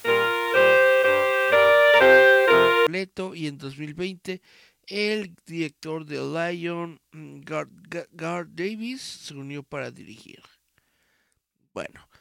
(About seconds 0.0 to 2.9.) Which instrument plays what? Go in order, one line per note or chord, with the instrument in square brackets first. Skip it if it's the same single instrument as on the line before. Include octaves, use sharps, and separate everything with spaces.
[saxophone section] A#2 G3 F4 A#4
A#2 G3 G4 C5
G2 G3 G4 C5
G2 G3 A#4 D5
A#4
F2 C3 F3 G4 C5
F2 C3 F3 F4 A#4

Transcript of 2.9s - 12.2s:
Leto y en 2020 el director de Lion, mm, Gar, Davis, se unió para dirigir. Bueno,